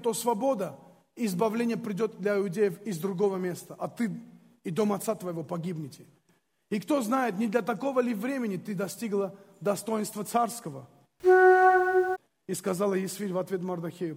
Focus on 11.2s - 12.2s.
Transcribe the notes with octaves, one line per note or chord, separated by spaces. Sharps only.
F#4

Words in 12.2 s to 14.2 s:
И сказала Есфирь в ответ Мардахею,